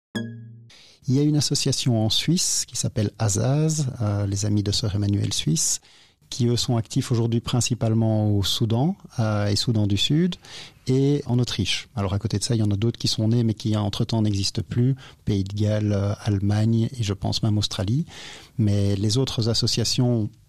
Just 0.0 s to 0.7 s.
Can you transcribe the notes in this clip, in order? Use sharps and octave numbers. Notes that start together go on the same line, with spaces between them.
A#2 G#3 G#6